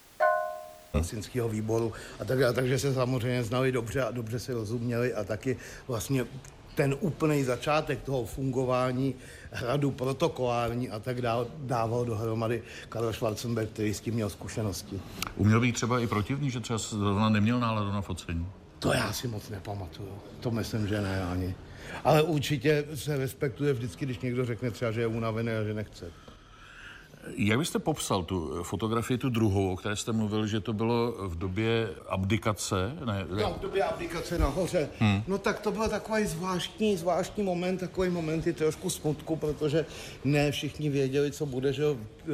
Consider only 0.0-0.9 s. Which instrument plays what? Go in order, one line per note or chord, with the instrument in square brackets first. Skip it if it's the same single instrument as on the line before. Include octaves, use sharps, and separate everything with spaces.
[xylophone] D#5 F5 F#5 C6 F#6